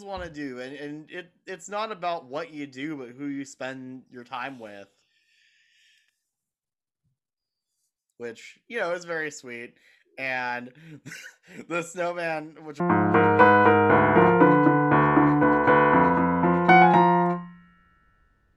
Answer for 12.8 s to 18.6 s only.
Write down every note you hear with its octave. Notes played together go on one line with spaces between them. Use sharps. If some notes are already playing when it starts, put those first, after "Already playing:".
Already playing: F3
G#2
G#2 A#4
G#2 B4
G#2 A#4
D2 B4
F3 A#4
D3 B4
D3
D2
D3
D2 B4
D2 B4
F2
F2
F3
F3 F#5
G#5
F3 A#5